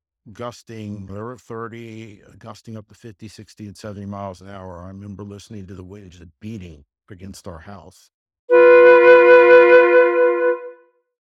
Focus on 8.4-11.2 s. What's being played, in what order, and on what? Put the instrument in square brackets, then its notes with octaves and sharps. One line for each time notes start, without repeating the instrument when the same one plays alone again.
[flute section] F4 B4